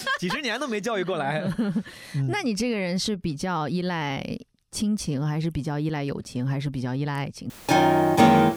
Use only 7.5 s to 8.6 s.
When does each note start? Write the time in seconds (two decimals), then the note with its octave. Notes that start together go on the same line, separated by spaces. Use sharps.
7.69 F#2 D#3 D#4 F4 G#5
8.17 F#2 D#3 E3 G#3 A#3 E4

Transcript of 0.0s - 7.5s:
几十年都没教育过来。那你这个人是比较依赖亲情，还是比较依赖友情，还是比较依赖爱情？